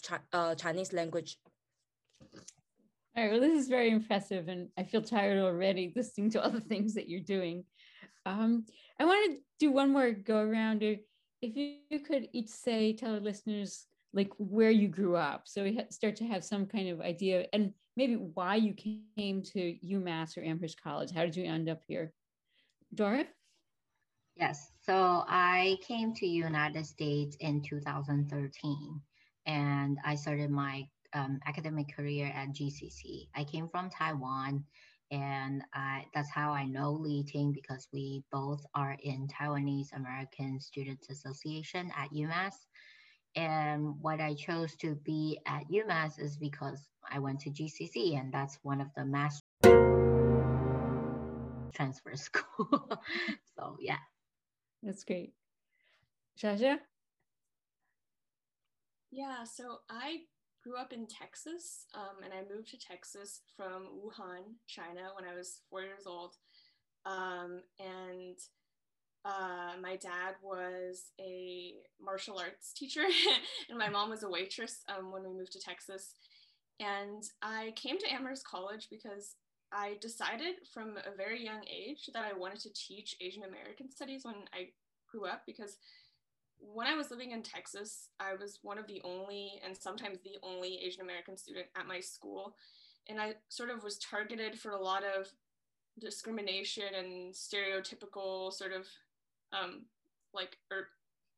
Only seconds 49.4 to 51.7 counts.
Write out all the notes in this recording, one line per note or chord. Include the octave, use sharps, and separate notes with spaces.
D#2 C3 A#3 F#4 C5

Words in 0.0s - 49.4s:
Chi uh, Chinese language. All right, well, this is very impressive, and I feel tired already listening to all the things that you're doing. Um, I want to do one more go around. If you could each say, tell our listeners like where you grew up, so we start to have some kind of idea, and maybe why you came to UMass or Amherst College. How did you end up here, Dora? Yes. So I came to United States in 2013 and I started my um, academic career at GCC. I came from Taiwan and I, that's how I know Li Ting because we both are in Taiwanese American Students Association at UMass. And what I chose to be at UMass is because I went to GCC and that's one of the mass